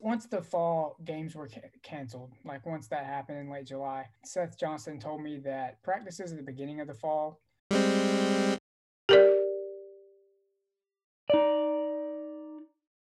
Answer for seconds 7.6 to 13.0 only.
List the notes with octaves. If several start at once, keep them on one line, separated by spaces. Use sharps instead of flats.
G3 G#3 C4
G4 A#4 D5
D#4 D5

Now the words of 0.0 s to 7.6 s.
Once the fall games were ca- canceled, like once that happened in late July, Seth Johnston told me that practices at the beginning of the fall